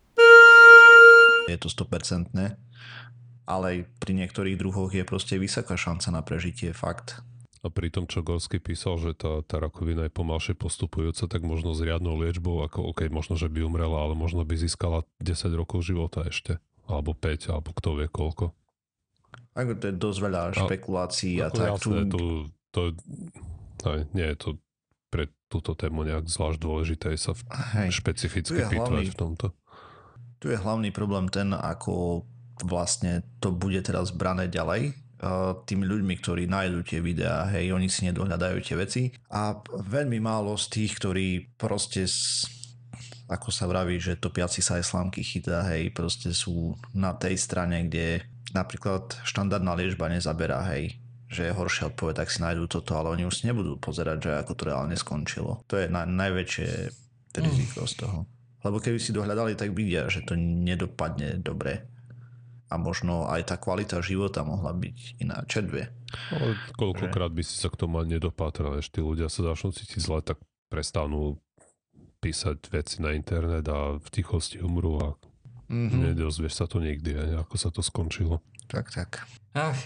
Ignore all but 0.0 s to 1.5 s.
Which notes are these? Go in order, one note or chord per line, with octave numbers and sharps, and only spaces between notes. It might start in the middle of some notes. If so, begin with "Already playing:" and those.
A#4 F6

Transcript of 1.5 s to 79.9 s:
je to 100%, ale pri niektorých druhoch je proste vysoká šanca na prežitie, fakt. A pri tom, čo Gorsky písal, že tá, tá rakovina je pomalšie postupujúca, tak možno s riadnou liečbou, ako OK, možno, že by umrela, ale možno by získala 10 rokov života ešte. Alebo 5, alebo kto vie koľko. Ako to je dosť veľa špekulácií a, a tak. Jasné, tu... to, aj, nie je to pre túto tému nejak zvlášť dôležité sa v, Hej. špecificky pýtovať v tomto. Tu je hlavný problém ten, ako vlastne to bude teraz brané ďalej, tými ľuďmi, ktorí nájdú tie videá, hej, oni si nedohľadajú tie veci a veľmi málo z tých, ktorí proste ako sa vraví, že topiaci sa aj slámky chytá, hej, proste sú na tej strane, kde napríklad štandardná liečba nezaberá, hej, že je horšia odpoveď, tak si nájdú toto, ale oni už si nebudú pozerať, že ako to reálne skončilo. To je na, najväčšie riziko z toho. Lebo keby si dohľadali, tak vidia, že to nedopadne dobre a možno aj tá kvalita života mohla byť iná. Čedvie. Ale koľkokrát by si sa k tomu ani nedopátral, ešte ľudia sa začnú cítiť zle, tak prestanú písať veci na internet a v tichosti umrú a mm-hmm. nedozvieš sa to nikdy, ako sa to skončilo. Tak, tak. Ach